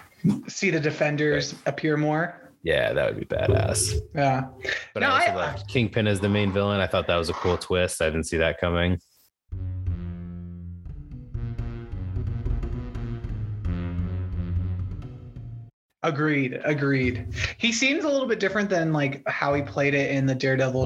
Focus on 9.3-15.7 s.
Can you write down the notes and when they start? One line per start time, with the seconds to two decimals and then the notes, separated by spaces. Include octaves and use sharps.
9.52 F#2
9.87 F2
10.85 D#3
10.89 D3
11.11 B2
11.34 A#2
11.58 A#2
11.92 F#2
12.16 B2
12.27 A#2
12.46 B2
12.50 A#2
12.63 A#2
12.73 B2
12.95 A#2
13.24 A#2
13.29 G#2
13.65 F2
13.98 F#2
14.32 F2
14.56 F#2
14.79 A#2
14.91 D3
15.02 B2
15.36 A#2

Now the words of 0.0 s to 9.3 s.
See the defenders appear more. Yeah, that would be badass. Yeah. But No, I also I- loved Kingpin as the main villain. I thought that was a cool twist. I didn't see that coming.